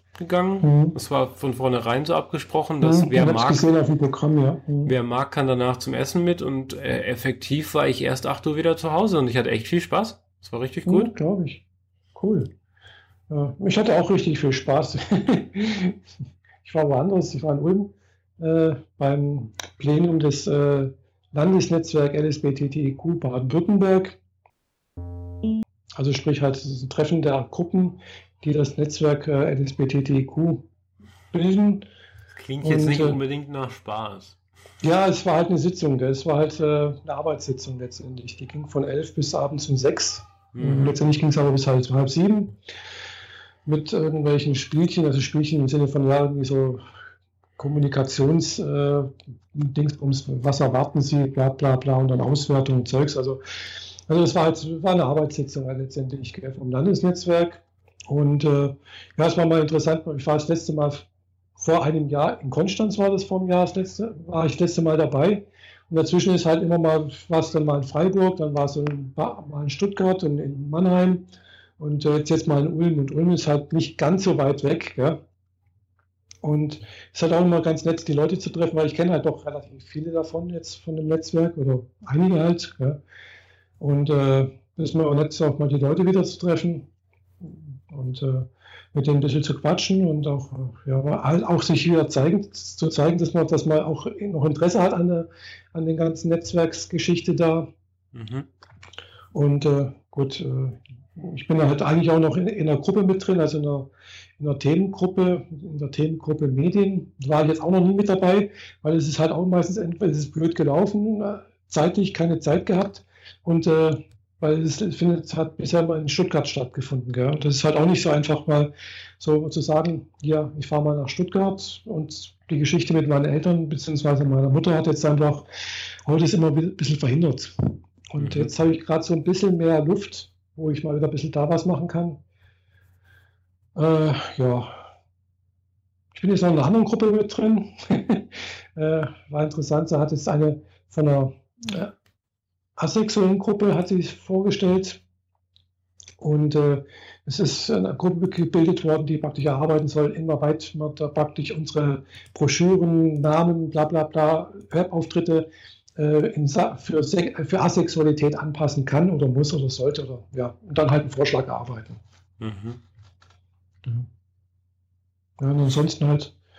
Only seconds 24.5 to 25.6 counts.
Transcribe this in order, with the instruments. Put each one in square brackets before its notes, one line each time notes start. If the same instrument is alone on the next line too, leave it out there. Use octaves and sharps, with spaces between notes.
[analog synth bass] F2
[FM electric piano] A3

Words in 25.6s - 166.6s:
Also sprich halt das Treffen der Gruppen, die das Netzwerk äh, LSBTTIQ bilden. Das klingt jetzt Und, nicht äh, unbedingt nach Spaß. Ja, es war halt eine Sitzung. Es war halt äh, eine Arbeitssitzung letztendlich. Die ging von elf bis abends um sechs. Mhm. Letztendlich ging es aber bis halt halb sieben mit irgendwelchen Spielchen, also Spielchen im Sinne von ja, irgendwie so Kommunikations äh, Dingsbums, was erwarten Sie, bla bla bla und dann Auswertung und Zeugs. Also, also das war halt war eine Arbeitssitzung halt letztendlich vom Landesnetzwerk. Und äh, ja, es war mal interessant, ich war das letzte Mal vor einem Jahr, in Konstanz war das vor einem Jahr das letzte, war ich das letzte Mal dabei. Und dazwischen ist halt immer mal, war es dann mal in Freiburg, dann war es mal in Stuttgart und in Mannheim. Und äh, jetzt, jetzt mal in Ulm. Und Ulm ist halt nicht ganz so weit weg. Ja? Und es ist halt auch immer ganz nett, die Leute zu treffen, weil ich kenne halt doch relativ viele davon jetzt von dem Netzwerk oder einige halt. Ja? Und äh, es ist mir auch nett, auch mal die Leute wieder zu treffen und äh, mit denen ein bisschen zu quatschen und auch, ja, auch sich wieder zeigen, zu zeigen, dass man, dass man auch noch Interesse hat an der, an den ganzen Netzwerksgeschichte da. Mhm. Und äh, gut, äh, ich bin halt eigentlich auch noch in, in einer Gruppe mit drin, also in einer, in einer Themengruppe, in der Themengruppe Medien. Da war ich jetzt auch noch nie mit dabei, weil es ist halt auch meistens es ist blöd gelaufen, äh, zeitlich keine Zeit gehabt und äh, weil es findet, hat bisher mal in Stuttgart stattgefunden. Gell? Und das ist halt auch nicht so einfach, mal so zu sagen, ja, ich fahre mal nach Stuttgart und die Geschichte mit meinen Eltern bzw. meiner Mutter hat jetzt einfach heute ist immer ein bisschen verhindert. Und mhm. jetzt habe ich gerade so ein bisschen mehr Luft, wo ich mal wieder ein bisschen da was machen kann. Äh, ja, ich bin jetzt noch in einer anderen Gruppe mit drin. äh, war interessant, da hat jetzt eine von einer äh, asexuellen Gruppe hat sich vorgestellt. Und äh, es ist eine Gruppe gebildet worden, die praktisch erarbeiten soll, inwieweit man da praktisch unsere Broschüren, Namen, bla bla bla, Webauftritte für, für Asexualität anpassen kann oder muss oder sollte oder ja, und dann halt einen Vorschlag erarbeiten. Mhm. Ja. ja. und ansonsten halt